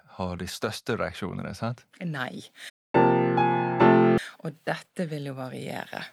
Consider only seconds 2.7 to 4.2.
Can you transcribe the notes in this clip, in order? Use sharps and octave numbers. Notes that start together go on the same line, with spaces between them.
C3 F3 A#3 A5
G#5
C3 F3 A3 A5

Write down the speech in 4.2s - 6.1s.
og dette vil jo variere.